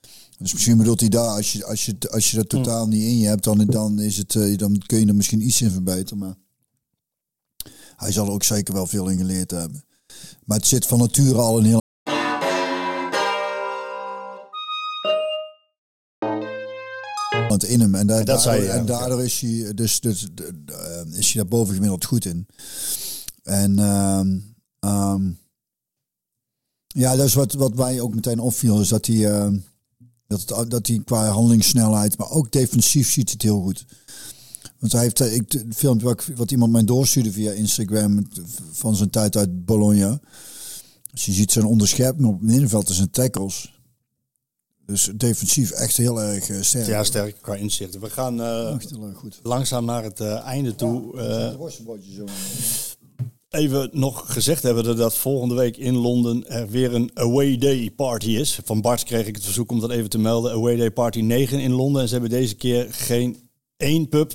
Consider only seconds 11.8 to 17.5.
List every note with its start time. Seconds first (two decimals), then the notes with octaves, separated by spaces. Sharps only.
12.07 A2 D3 B3
12.41 F2 C4
13.12 G3 A#4 C5
14.53 D#6
14.68 D#6
15.05 D#5 F7
16.22 A2 D#4
16.41 C5
17.04 G#5
17.17 D#6
17.32 A#2 G#4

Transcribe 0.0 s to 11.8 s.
Dus misschien bedoelt hij daar, als je, als je, als je dat totaal niet in je hebt, dan, dan, is het, eh, dan kun je er misschien iets in verbeteren. Maar hij zal er ook zeker wel veel in geleerd hebben. Maar het zit van nature al een heel